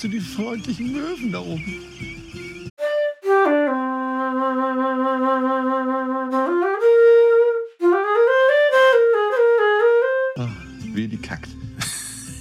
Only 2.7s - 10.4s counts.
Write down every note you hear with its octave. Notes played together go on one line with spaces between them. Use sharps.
D5
G4
D4
C4
C4
F4
G4
G#4
A#4
F4
G4
G#4
A#4
C5
D5
C5
A#4
G#4
C5
A#4
G#4
A#4
C5